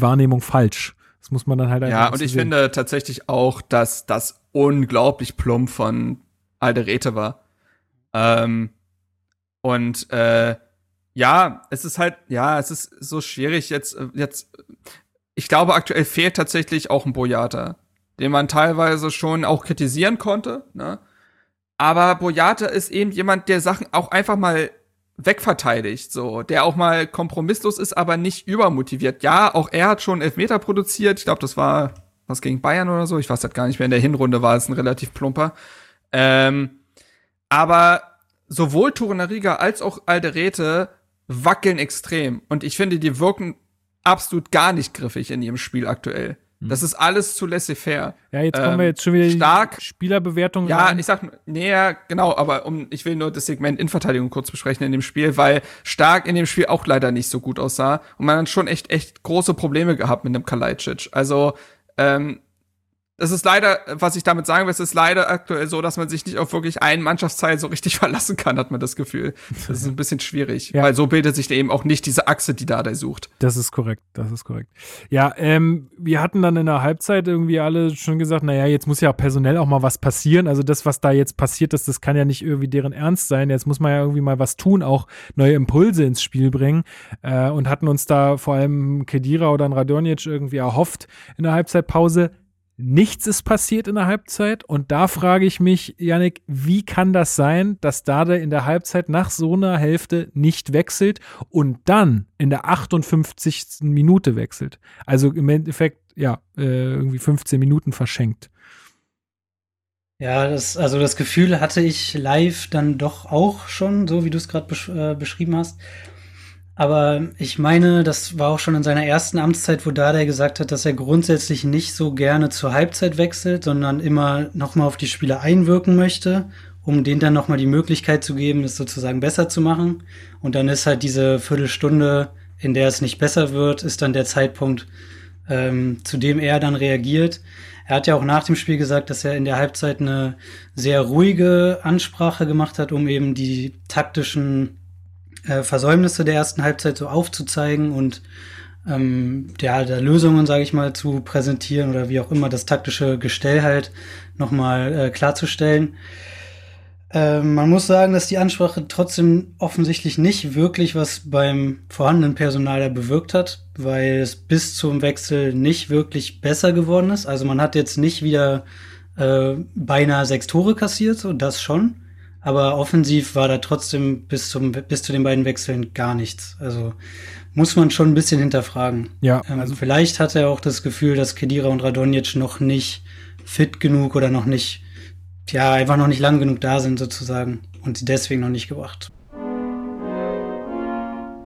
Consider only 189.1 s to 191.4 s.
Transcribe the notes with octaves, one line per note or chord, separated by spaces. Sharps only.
G#3 B3 D4
F#3 B3 D#4 G#4 C5
A#3 C#4 F4